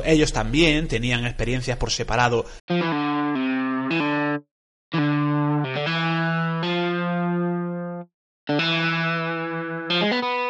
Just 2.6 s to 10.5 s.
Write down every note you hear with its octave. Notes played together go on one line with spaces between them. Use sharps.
F3
E3
D3
C3
E3
D3
E3
D3
C3
D3
E3
F3
D3
E3
F3
G#3
B3
B3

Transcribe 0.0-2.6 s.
Ellos también tenían experiencias por separado